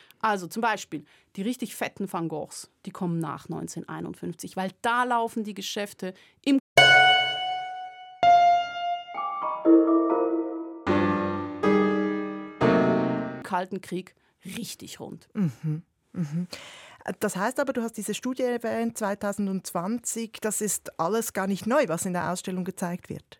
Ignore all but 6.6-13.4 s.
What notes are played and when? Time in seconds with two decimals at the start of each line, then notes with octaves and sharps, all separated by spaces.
6.78 F#5
8.23 F5
9.14 G5 G#5 D6
9.42 D#5 A#5 B5 C#6
9.65 E4 A4 A#4 C5 D#5 A#5
9.87 E5 D6
10.10 F4 A#4 C5 F5 A#5
10.87 G2 F3 D4
11.63 D#3 G3 G#4
12.61 C3 F#3 A3 A#3 D#4